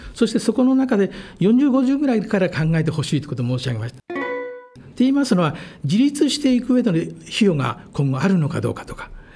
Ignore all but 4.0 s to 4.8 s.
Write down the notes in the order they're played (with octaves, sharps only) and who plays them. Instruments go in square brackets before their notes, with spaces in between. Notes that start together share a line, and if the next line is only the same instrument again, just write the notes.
[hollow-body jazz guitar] F4
C#4
B4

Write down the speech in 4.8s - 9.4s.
と言いますのは、自立していく上での費用が今後あるのかどうかとか、